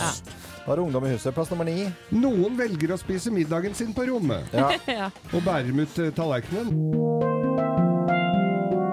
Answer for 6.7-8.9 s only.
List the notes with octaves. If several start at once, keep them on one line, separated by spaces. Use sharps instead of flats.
D#3
A#3
C5
C4
E5
F3
F5
G3
F#4